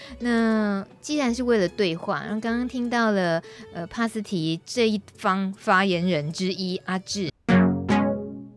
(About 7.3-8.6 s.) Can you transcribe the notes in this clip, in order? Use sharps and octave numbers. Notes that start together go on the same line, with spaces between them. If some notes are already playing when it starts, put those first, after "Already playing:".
F#2 C#3 F#3 A#3
B2 G#3 C#4